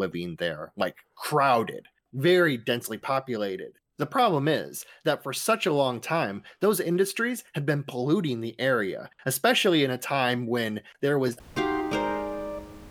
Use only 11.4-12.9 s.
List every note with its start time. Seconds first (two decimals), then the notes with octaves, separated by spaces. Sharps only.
11.56 D#4 F#4 G4 F5 C6
11.91 G#3 A#4 C5 D5